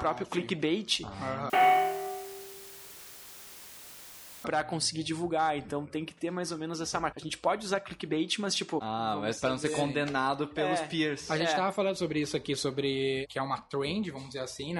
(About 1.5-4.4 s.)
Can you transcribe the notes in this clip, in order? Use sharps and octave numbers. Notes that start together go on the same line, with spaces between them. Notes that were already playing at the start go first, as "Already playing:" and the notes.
G4 D#5 F5 F#5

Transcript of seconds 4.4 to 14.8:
pra conseguir divulgar. Então tem que ter mais ou menos essa marca. A gente pode usar clickbait, mas tipo... Ah, mas pra não ser condenado pelos É. peers. A gente É. tava falando sobre isso aqui, sobre que é uma trend, vamos dizer assim, né?